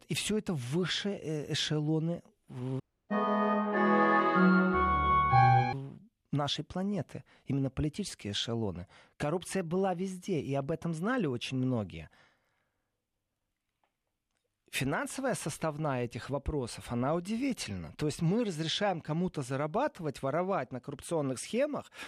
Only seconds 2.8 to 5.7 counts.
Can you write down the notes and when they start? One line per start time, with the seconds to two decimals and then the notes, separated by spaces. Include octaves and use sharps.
3.10 G#3 A3 B3 D#5
3.74 E3 B3 F#4 G#4 C#5 A6
4.35 F#3 F6
4.73 D2 F#5 C#6
5.32 B2 G5 G#5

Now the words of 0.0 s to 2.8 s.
И все это высшие э, эшелоны